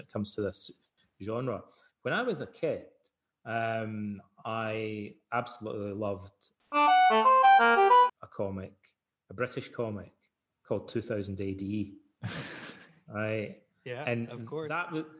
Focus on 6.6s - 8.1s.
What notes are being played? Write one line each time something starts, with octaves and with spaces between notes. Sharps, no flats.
D4
F#5
A3
C5
G5
A#3
G4
B4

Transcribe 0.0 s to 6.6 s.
it comes to this genre, when I was a kid, um, I absolutely loved